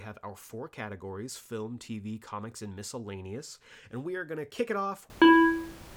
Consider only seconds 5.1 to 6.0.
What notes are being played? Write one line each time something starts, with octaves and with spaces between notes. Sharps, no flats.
E4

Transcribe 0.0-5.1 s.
have our four categories film, TV, comics, and miscellaneous. And we are going to kick it off